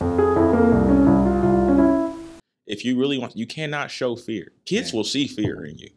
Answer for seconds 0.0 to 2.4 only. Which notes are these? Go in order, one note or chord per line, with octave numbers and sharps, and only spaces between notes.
F2
G#4
F2 E4
A#3
C2
C#4
C2 E4
F4
C2 F4
C#4
E4